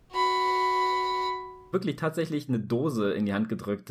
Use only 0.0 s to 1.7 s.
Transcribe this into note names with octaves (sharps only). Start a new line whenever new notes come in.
F#4 B5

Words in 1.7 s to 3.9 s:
wirklich tatsächlich eine Dose in die Hand gedrückt.